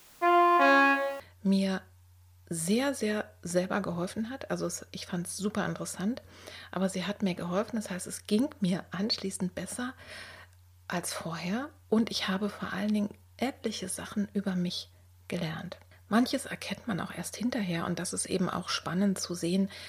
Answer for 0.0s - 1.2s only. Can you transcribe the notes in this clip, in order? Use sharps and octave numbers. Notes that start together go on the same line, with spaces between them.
F4
C#4